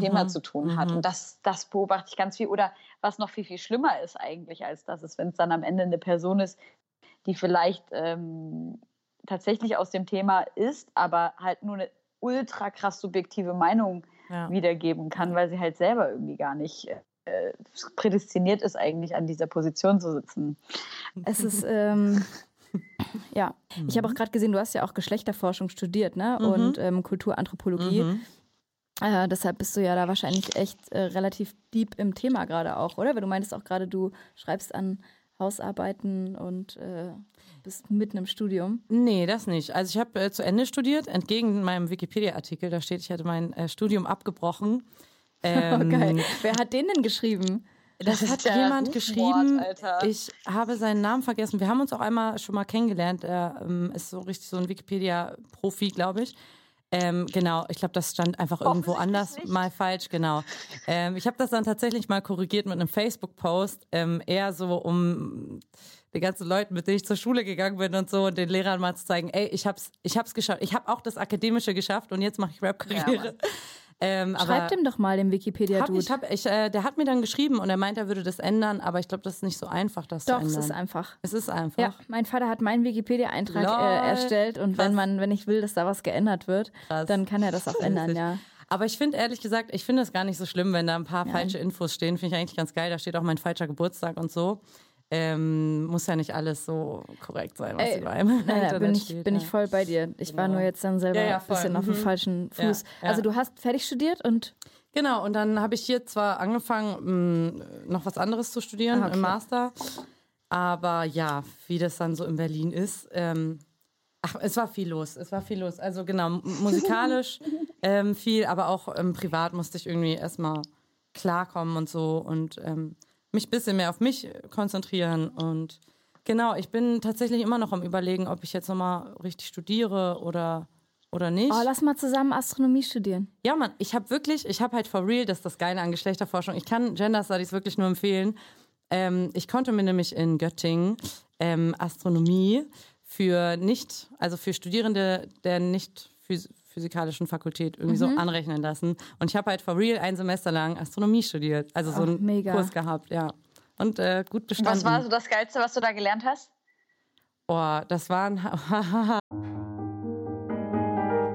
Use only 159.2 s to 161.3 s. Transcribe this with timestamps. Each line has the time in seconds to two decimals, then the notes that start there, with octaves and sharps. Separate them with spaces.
159.31 G#2
159.54 G#2
159.78 G#2 G4
160.02 A#3
160.26 G#2 G4
160.49 G3 G#3 G#4
160.73 G#2 G#3 G#4
160.96 G3 G4
161.10 A#4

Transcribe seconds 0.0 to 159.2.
Thema zu tun hat. Mhm. Und das, das beobachte ich ganz viel. Oder was noch viel, viel schlimmer ist eigentlich, als das ist, wenn es dann am Ende eine Person ist, die vielleicht ähm, tatsächlich aus dem Thema ist, aber halt nur eine ultra krass subjektive Meinung ja. wiedergeben kann, weil sie halt selber irgendwie gar nicht äh, prädestiniert ist, eigentlich an dieser Position zu sitzen. Es ist, ähm, ja, ich habe auch gerade gesehen, du hast ja auch Geschlechterforschung studiert, ne? Mhm. Und ähm, Kulturanthropologie. Mhm. Äh, deshalb bist du ja da wahrscheinlich echt äh, relativ deep im Thema gerade auch, oder? Weil du meintest auch gerade, du schreibst an Hausarbeiten und äh, bist mitten im Studium. Nee, das nicht. Also ich habe äh, zu Ende studiert, entgegen meinem Wikipedia-Artikel, da steht, ich hatte mein äh, Studium abgebrochen. Ähm, oh, geil. Wer hat den denn geschrieben? Das, Das hat jemand geschrieben. Alter. Ich habe seinen Namen vergessen. Wir haben uns auch einmal schon mal kennengelernt. Er ähm, ist so richtig so ein Wikipedia-Profi, glaube ich. Ähm, genau, ich glaube, das stand einfach irgendwo anders nicht. mal falsch, genau. Ähm, ich habe das dann tatsächlich mal korrigiert mit einem Facebook-Post, ähm, eher so um den ganzen Leuten, mit denen ich zur Schule gegangen bin und so und den Lehrern mal zu zeigen, ey, ich hab's, ich hab's geschafft. Ich habe auch das Akademische geschafft und jetzt mache ich Rap-Karriere. Ähm, aber- Schreib dem doch mal hab Wikipedia-Dude. ich, hab, ich, äh, der hat mir dann geschrieben und er meint, er würde das ändern, aber ich glaube, das ist nicht so einfach, das Doch, zu es ändern. ist einfach. es ist einfach. Ja, mein Vater hat meinen Wikipedia-Eintrag äh, erstellt und Krass. wenn man, wenn ich will, dass da was geändert wird, Krass. dann kann er das auch ändern, ja. Aber ich finde ehrlich gesagt, ich finde es gar nicht so schlimm, wenn da ein paar falsche Infos stehen. Finde ich eigentlich ganz geil. Da steht auch mein falscher Geburtstag und so. Ähm, muss ja nicht alles so korrekt sein, was Ey, über einem Nein, Internet bin ich, steht. bin ja. ich voll bei dir. Ich war Genau. nur jetzt dann selber Ja, ja, ein bisschen voll. auf dem Mhm. falschen Fuß. Also du hast fertig studiert und Genau, und dann habe ich hier zwar angefangen, mh, noch was anderes zu studieren Ah, okay. im Master, aber ja, wie das dann so in Berlin ist, ähm, ach, es war viel los, es war viel los. Also genau, musikalisch ähm, viel, aber auch ähm, privat musste ich irgendwie erstmal klarkommen und so und ähm, mich ein bisschen mehr auf mich konzentrieren und genau, ich bin tatsächlich immer noch am überlegen, ob ich jetzt nochmal richtig studiere oder oder nicht. oh, lass mal zusammen Astronomie studieren. Ja, Mann, ich habe wirklich, ich habe halt for real, das ist das Geile an Geschlechterforschung. Ich kann Gender Studies wirklich nur empfehlen. Ähm, ich konnte mir nämlich in Göttingen ähm, Astronomie für nicht, also für Studierende der nicht phys physikalischen Fakultät irgendwie so anrechnen lassen. Und ich habe halt for real ein Semester lang Astronomie studiert, also so einen mega. Kurs gehabt, ja. Und äh, gut bestanden. Was war so das Geilste, was du da gelernt hast? Boah, das waren